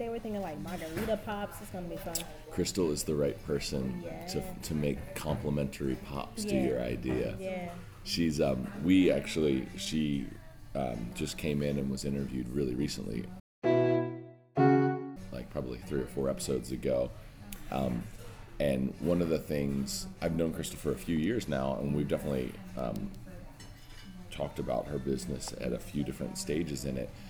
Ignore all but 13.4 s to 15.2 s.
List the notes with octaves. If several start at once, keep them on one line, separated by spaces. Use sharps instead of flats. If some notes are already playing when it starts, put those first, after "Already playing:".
B2 E4
C#3 F#4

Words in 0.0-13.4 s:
They were thinking like margarita pops. It's gonna be fun. Crystal is the right person Yeah. to, to make complimentary pops to your idea. Yeah. She's um we actually she um, just came in and was interviewed really recently,